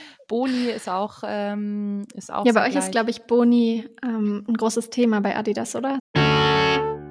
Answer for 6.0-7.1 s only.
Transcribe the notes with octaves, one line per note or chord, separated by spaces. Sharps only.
D2 C#4 F#4 A4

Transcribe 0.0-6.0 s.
Boni ist auch, ähm, ist auch. Ja, bei euch gleich. ist, glaube ich, Boni ähm, ein großes Thema bei Adidas, oder?